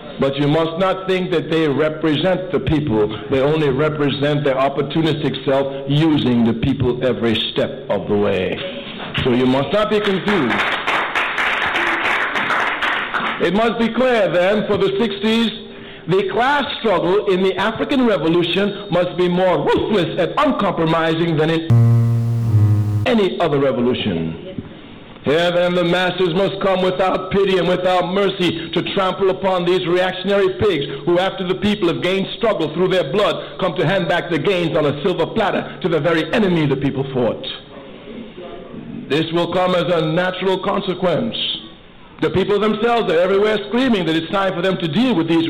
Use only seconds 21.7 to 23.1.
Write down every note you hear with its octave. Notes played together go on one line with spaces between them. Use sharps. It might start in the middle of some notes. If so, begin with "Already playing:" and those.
Already playing: A#2
G#2